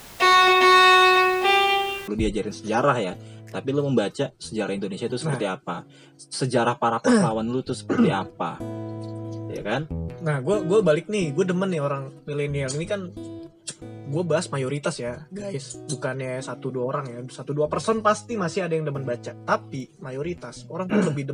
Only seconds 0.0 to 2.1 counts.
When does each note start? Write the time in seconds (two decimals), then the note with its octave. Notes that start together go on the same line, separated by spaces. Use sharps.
0.20 F#4
0.61 F#4
1.42 G4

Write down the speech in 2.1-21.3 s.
lu diajarin sejarah ya tapi lu membaca sejarah Indonesia itu seperti apa sejarah para pahlawan lu itu seperti apa ya kan Nah, gue gue balik nih, gue demen nih orang milenial ini kan gue bahas mayoritas ya, guys. Bukannya satu dua orang ya, satu dua person pasti masih ada yang demen baca. Tapi mayoritas orang tuh lebih